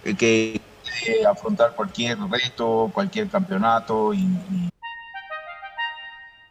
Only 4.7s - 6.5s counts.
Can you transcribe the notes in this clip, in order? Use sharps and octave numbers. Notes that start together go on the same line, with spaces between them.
A#5
G5
D#5
F5
G5
A#5